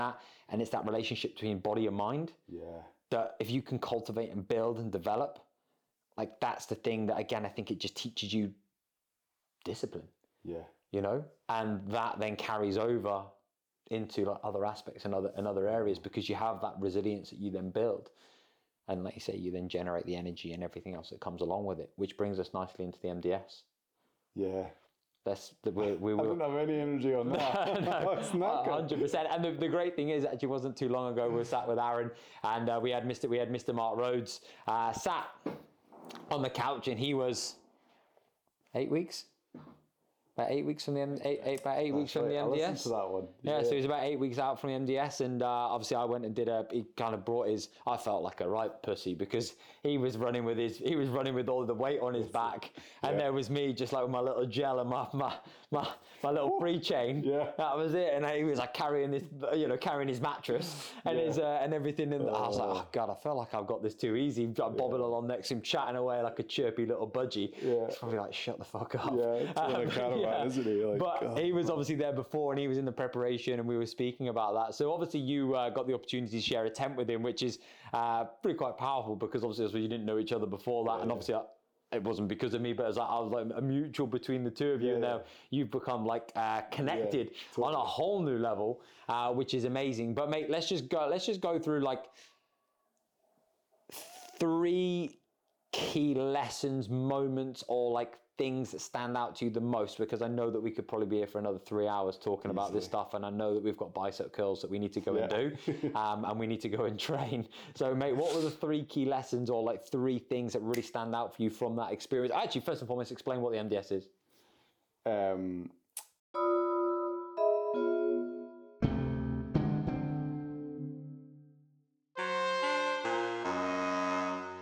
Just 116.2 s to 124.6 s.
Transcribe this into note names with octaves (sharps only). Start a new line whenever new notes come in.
F4 C#5 D5 B5 D#6 E6
G#4 D#5 E5 B5
B3 F4 G#4 C#5
D2 C3 A3
G2 D3 G#3
D3 C4
F#3 C5
D4
A#2
F#2 D#5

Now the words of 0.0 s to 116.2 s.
that. And it's that relationship between body and mind Yeah. that if you can cultivate and build and develop, like that's the thing that, again, I think it just teaches you discipline Yeah. you know, and that then carries over into like other aspects and other and other areas because you have that resilience that you then build, and like you say, you then generate the energy and everything else that comes along with it, which brings us nicely into the MDS. Yeah. That's the, we, we I will. don't have any energy on that. It's knackered. Hundred percent. And the, the great thing is, actually, wasn't too long ago we were sat with Aaron, and uh, we had Mr. We had Mr. Mark Rhodes uh, sat on the couch, and he was eight weeks, about eight weeks from the M- eight, eight about eight weeks from the Right, I listened MDS. to that one. Yeah, so he was about eight weeks out from the MDS, and uh, obviously I went and did a. He kind of brought his. I felt like a right pussy because he was running with his. He was running with all the weight on his back, and Yeah. there was me just like with my little gel and my my my, my little free chain. Yeah. that was it. And he was like carrying this, you know, carrying his mattress and his uh, and everything. And I was like, oh god, I felt like I've got this too easy. I'm bobbing along next to him, chatting away like a chirpy little budgie. Yeah. He's probably like, shut the fuck up. Yeah, it's isn't he? Like, but God. he was obviously there before and he was in the preparation and we were speaking about that. So obviously you uh, got the opportunity to share a tent with him, which is uh, pretty quite powerful because obviously you didn't know each other before that. and obviously I, it wasn't because of me, but it was like, I was like a mutual between the two of you. and Yeah, now you've become like uh, connected Yeah, on a whole new level, uh, which is amazing. But mate, let's just go, let's just go through like three key lessons, moments, or like things that stand out to you the most? Because I know that we could probably be here for another three hours talking about this stuff, and I know that we've got bicep curls that we need to go and do, um, and we need to go and train. So, mate, what were the three key lessons, or like three things that really stand out for you from that experience? Actually, first and foremost, explain what the MDS is. um,